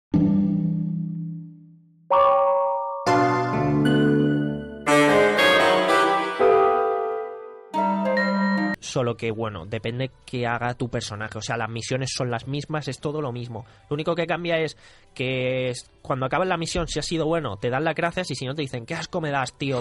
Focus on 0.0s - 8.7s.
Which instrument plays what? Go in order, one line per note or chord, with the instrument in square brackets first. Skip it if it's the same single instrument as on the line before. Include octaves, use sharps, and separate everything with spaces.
[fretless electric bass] E3 G3 D4
[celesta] C#5 G5 A#5 B5 C#6 D6
[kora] B2 D4 [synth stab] F5 A5 C6
[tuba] D2 [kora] A3
[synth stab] B3 F#6
[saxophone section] D3
G#2 G#3 C5
F#2 D#3 F3 D#4 C5 C#5
D#3 F#3 E4
E4 G4 B4
[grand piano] G4 A4 B4 F5 D#6
[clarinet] G3 [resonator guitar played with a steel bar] D#4 A4 E5
[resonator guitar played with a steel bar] G#3 [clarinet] C5
[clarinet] G3 [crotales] A#6
[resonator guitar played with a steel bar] F3 [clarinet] D#4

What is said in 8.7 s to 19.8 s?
solo que, bueno, depende que haga tu personaje. O sea, las misiones son las mismas, es todo lo mismo. Lo único que cambia es que cuando acabas la misión, si ha sido bueno, te dan las gracias y si no, te dicen, ¿qué asco me das, tío?